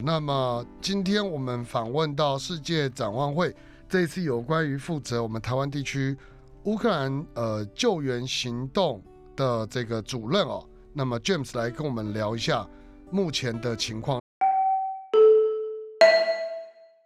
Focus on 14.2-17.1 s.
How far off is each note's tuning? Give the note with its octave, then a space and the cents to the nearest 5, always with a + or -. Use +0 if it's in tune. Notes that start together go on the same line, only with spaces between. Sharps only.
G5 -35
A4 -15
E5 +0